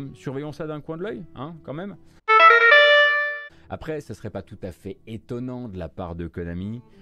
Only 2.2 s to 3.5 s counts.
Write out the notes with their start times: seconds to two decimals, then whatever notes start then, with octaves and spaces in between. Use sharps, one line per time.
2.29 A4
2.39 E5
2.50 A#4
2.61 A#4
2.71 D5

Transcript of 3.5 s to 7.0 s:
Après, ce serait pas tout à fait étonnant de la part de Konami